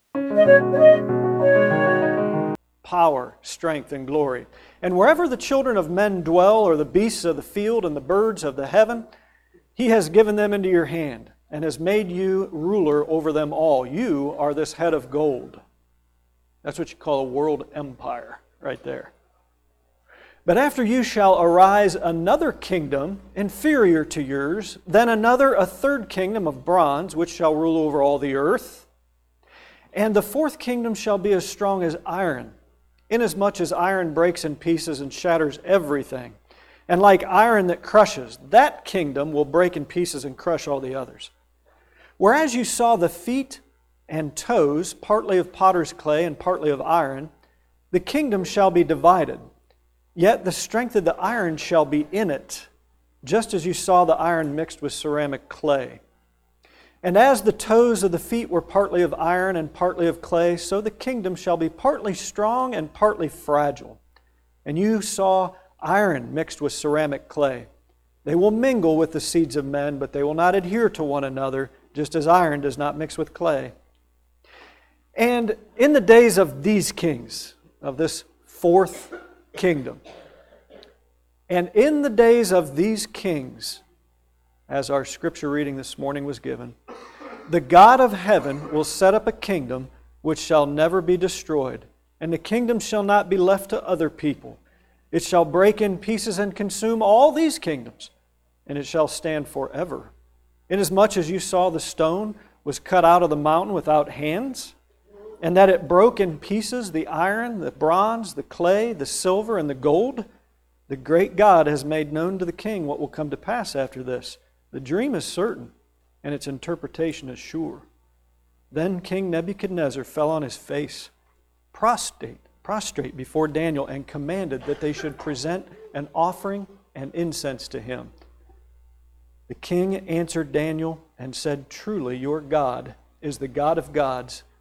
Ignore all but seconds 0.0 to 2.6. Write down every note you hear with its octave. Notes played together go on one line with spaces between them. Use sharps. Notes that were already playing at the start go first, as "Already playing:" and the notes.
C#4
G#3
D#5
B2 C#5
F#4
C#5
C#4 D#5
G#3
B2
F#4
D#4 C#5
G#3
D#3
F#4
D#4
G#3
D#3